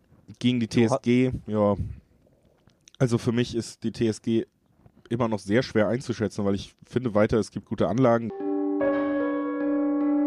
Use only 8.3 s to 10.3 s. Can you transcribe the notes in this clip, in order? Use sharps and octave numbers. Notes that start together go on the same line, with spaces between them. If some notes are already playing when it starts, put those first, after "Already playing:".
Already playing: G4
D4
D4 C#5
B4
D4
D4